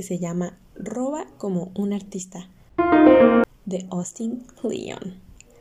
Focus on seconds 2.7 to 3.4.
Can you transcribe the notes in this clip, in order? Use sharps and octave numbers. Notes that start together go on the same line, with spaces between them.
F4
D#4
C4
A#3